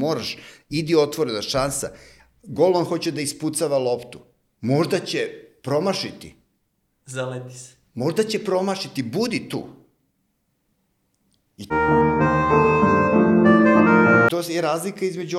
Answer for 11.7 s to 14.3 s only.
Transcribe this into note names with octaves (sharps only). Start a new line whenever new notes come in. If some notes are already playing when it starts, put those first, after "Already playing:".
Already playing: D#2 A#4
D#3 A#3
D#2 C5
D#3 A#3 D#4 A4
G2
F3 A3
A2 D5
C5
F3 A3 D#4
A#4
A#2